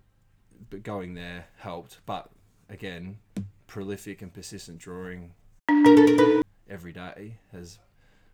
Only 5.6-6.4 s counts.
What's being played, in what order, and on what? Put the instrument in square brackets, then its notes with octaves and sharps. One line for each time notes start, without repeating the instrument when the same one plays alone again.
[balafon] D4
[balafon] D4 [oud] A#4
[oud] A4
A#4
[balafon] D#4 [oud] B4